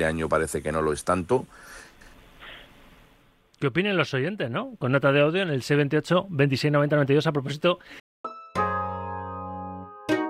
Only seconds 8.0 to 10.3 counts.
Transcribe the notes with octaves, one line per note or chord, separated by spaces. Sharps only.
E6
F#2 G#4 C5
D#4 F#4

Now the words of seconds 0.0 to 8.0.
año parece que no lo es tanto. ¿Qué opinen los oyentes, no? Con nota de audio en el C28 26 90 92 a propósito